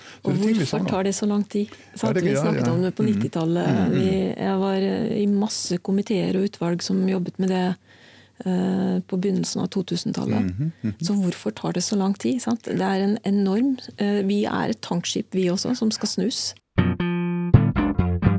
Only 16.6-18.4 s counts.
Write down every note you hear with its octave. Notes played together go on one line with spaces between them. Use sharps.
F#2 B2 F3
F3
A2 D3 G3 B3
F#1 C#2 C#3 D4
F2
G2 F3 G3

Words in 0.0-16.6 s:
og hvorfor tar det så lang tid? Ja, det, vi snakket ja, ja. om det på 90-tallet. Mm, mm, mm. Jeg var i masse komiteer og utvalg som jobbet med det Eh, på begynnelsen av 2000-tallet. Mm -hmm, mm -hmm. Så hvorfor tar det så lang tid? Sant? Det er en enorm eh, Vi er et tankskip, vi også, som skal snus.